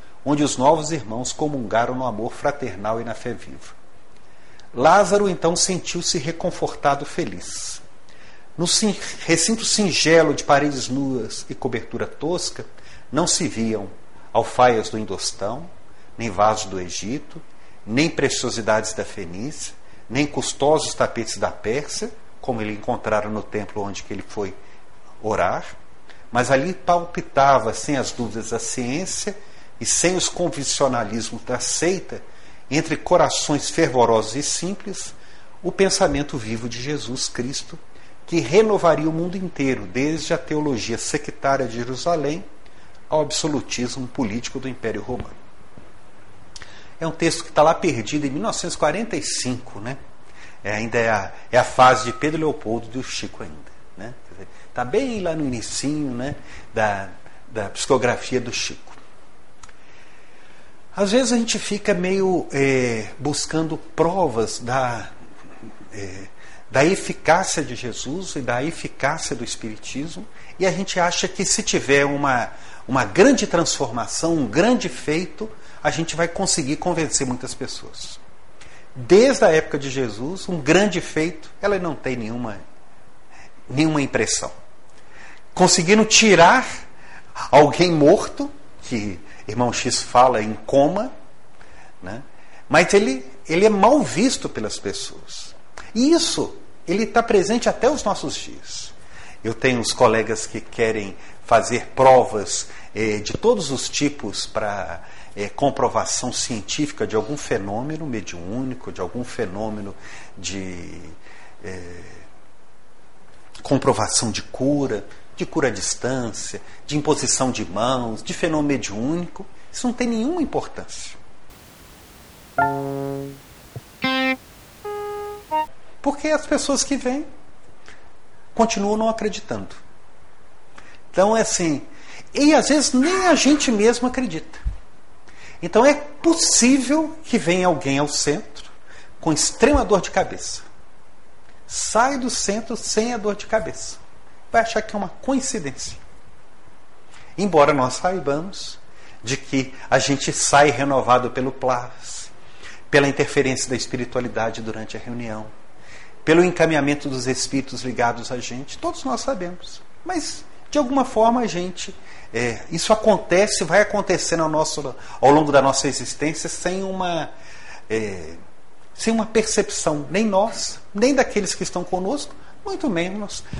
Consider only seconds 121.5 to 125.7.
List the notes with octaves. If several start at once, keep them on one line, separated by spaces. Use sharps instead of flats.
C#3 F5 A5
C4
G#4
D#4 A#5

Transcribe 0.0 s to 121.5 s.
onde os novos irmãos comungaram no amor fraternal e na fé viva. Lázaro então sentiu-se reconfortado feliz. No recinto singelo de paredes nuas e cobertura tosca, não se viam alfaias do Indostão, nem vasos do Egito, nem preciosidades da Fenícia, nem custosos tapetes da Pérsia, como ele encontrara no templo onde ele foi orar, mas ali palpitava, sem as dúvidas da ciência e sem os convencionalismos da seita, entre corações fervorosos e simples, o pensamento vivo de Jesus Cristo, que renovaria o mundo inteiro, desde a teologia sectária de Jerusalém ao absolutismo político do Império Romano. É um texto que está lá perdido em 1945, né? É, ainda é a, é a fase de Pedro Leopoldo e do Chico ainda. Está bem lá no inicinho né, da, da psicografia do Chico. Às vezes a gente fica meio é, buscando provas da, é, da eficácia de Jesus e da eficácia do Espiritismo, e a gente acha que se tiver uma, uma grande transformação, um grande feito, a gente vai conseguir convencer muitas pessoas. Desde a época de Jesus, um grande feito, ela não tem nenhuma, nenhuma impressão. Conseguiram tirar alguém morto, que irmão X fala em coma, né? mas ele, ele é mal visto pelas pessoas. E isso, ele está presente até os nossos dias. Eu tenho uns colegas que querem fazer provas eh, de todos os tipos para eh, comprovação científica de algum fenômeno mediúnico, de algum fenômeno de eh, comprovação de cura, de cura à distância, de imposição de mãos, de fenômeno mediúnico. Isso não tem nenhuma importância.